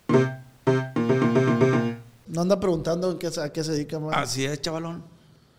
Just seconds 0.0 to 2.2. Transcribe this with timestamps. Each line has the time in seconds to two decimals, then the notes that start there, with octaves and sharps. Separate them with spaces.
0.09 A#2
0.13 C3
0.67 C3
0.96 A#2
1.09 C3
1.22 A#2
1.35 C3
1.48 A#2
1.61 C3
1.73 A#2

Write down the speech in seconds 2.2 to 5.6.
No anda preguntando en qué, a qué se dedica más. así es, chavalón.